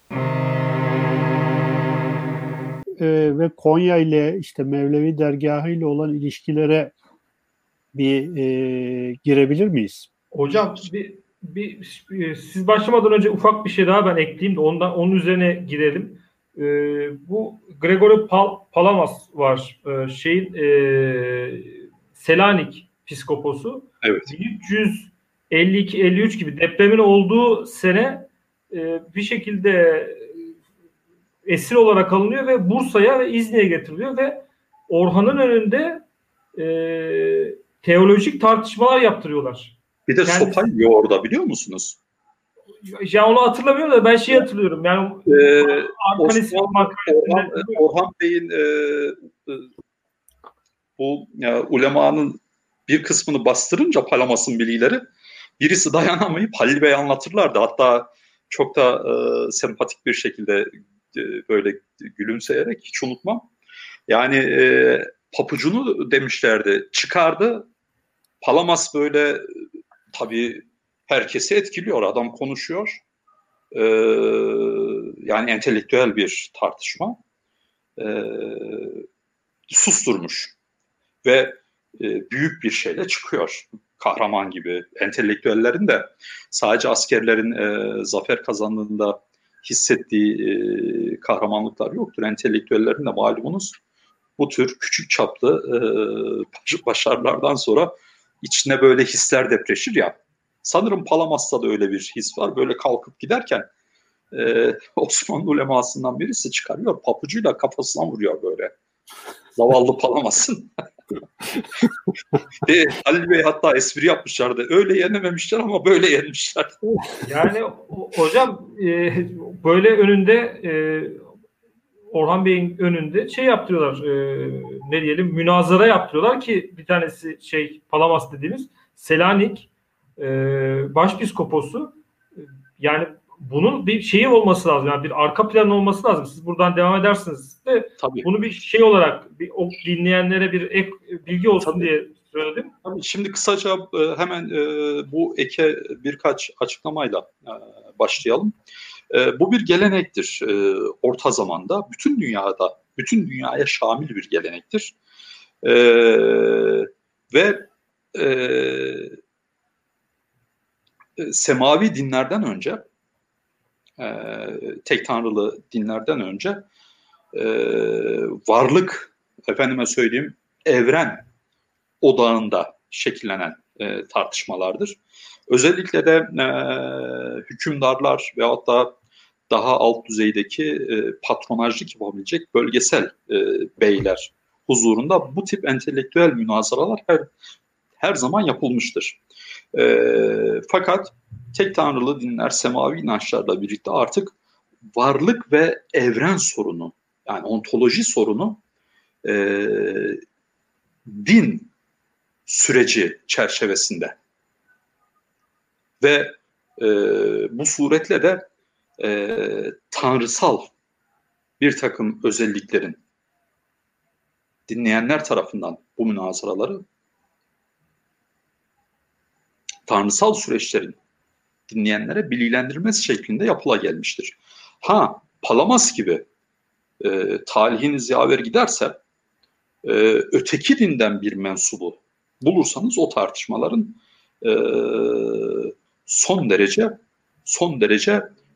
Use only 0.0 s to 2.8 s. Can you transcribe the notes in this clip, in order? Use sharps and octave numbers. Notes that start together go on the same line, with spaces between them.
C3 D#3